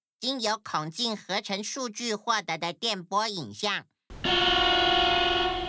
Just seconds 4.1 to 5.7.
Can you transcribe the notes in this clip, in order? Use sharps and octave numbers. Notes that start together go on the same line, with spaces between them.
F4 F#4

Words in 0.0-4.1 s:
经由孔径合成数据获得的电波影像，